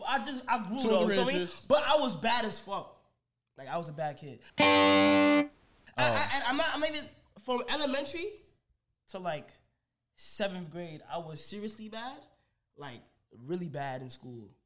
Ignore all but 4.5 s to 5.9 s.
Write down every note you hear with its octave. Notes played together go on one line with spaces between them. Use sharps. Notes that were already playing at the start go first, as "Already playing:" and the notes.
D4 G5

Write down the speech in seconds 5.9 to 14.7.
I, Oh. I, and I'm not. I'm not even from elementary to like seventh grade. I was seriously bad, like really bad in school.